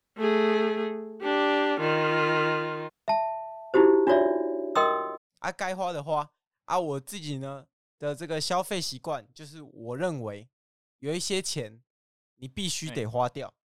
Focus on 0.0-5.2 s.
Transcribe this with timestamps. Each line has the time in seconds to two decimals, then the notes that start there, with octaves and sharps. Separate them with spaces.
0.18 A3 G#4
1.22 D4 G4
1.80 D#3 F4
3.08 E5 A5
3.74 D#4 E4 F#4 G4 C5
4.07 D4 F4 F#4 C#5 D5 E5
4.76 A#4 D#5 G5 C6 D#6 E6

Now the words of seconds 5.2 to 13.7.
啊，该花的花啊，我自己呢的这个消费习惯就是，我认为有一些钱你必须得花掉，